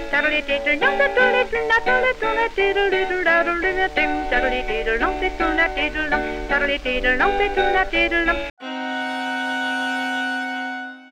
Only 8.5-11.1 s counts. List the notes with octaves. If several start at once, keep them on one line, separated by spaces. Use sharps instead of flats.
C4 D#4 F#5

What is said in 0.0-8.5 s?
Tattly tittle dong little little little little tittle little little little ting. Tattly tittle dong little tittle dong. Tattly tittle dong little tittle dong.